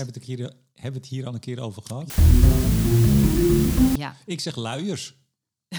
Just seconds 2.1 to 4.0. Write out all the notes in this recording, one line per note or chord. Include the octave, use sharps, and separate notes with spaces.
D#1
B2
C3
A1
A#2
C#2
D#3
F4
D2
C2
C4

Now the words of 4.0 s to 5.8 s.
Ja. Ik zeg luiers.